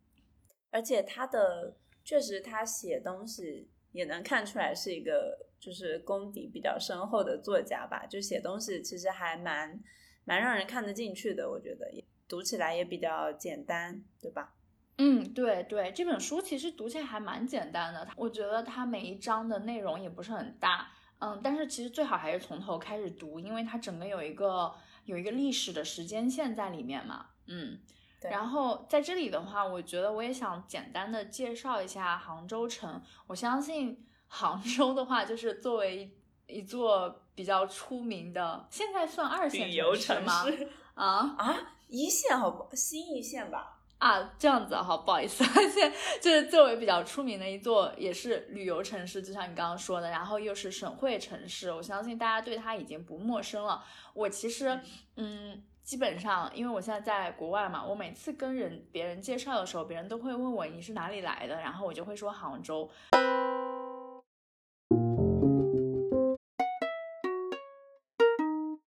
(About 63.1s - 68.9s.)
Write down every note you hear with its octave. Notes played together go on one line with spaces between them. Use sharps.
C4 B4
A#2
F1
C#3
G4
C3
G4
C4
F#5
E5
F#4
C#5
A#4
D#4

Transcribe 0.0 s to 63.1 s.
而且他的确实他写东西也能看出来是一个就是功底比较深厚的作家吧，就写东西其实还蛮蛮让人看得进去的，我觉得也读起来也比较简单，对吧？嗯，对对，这本书其实读起来还蛮简单的，我觉得它每一章的内容也不是很大，嗯，但是其实最好还是从头开始读，因为它整个有一个有一个历史的时间线在里面嘛，嗯。对然后在这里的话，我觉得我也想简单的介绍一下杭州城。我相信杭州的话，就是作为一座比较出名的，现在算二线游城市吗？啊啊，一线好不新一线吧？啊，这样子啊好，不好意思， 现在就是作为比较出名的一座，也是旅游城市，就像你刚刚说的，然后又是省会城市，我相信大家对它已经不陌生了。我其实，嗯。基本上，因为我现在在国外嘛，我每次跟人别人介绍的时候，别人都会问我你是哪里来的，然后我就会说杭州。